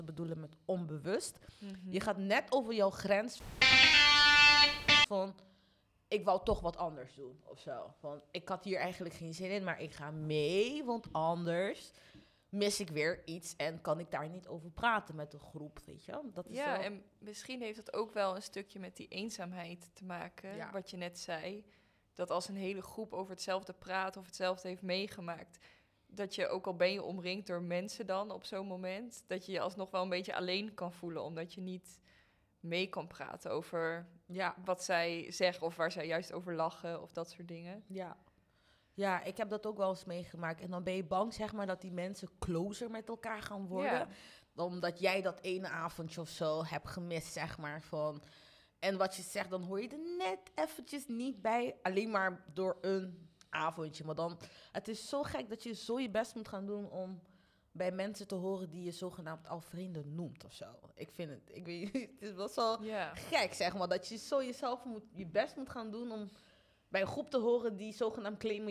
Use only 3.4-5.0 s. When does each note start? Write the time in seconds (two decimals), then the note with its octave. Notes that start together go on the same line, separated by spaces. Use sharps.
3.62 C4
3.73 C4
3.83 D#4
3.93 D4
4.89 D4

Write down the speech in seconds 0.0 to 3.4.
bedoelen met onbewust. Mhm. Je gaat net over jouw grens